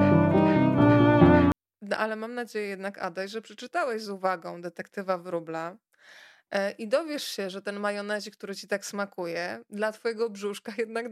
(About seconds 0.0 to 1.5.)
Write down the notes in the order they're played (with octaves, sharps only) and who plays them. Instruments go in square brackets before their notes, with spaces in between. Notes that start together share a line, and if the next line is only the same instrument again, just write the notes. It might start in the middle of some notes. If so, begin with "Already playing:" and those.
Already playing: [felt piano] G1 C#3 [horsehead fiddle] D4
[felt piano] E3
[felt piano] G3 [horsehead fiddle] D#4
[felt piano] C3
[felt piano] A#1 [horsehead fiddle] D4
[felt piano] A#2
F2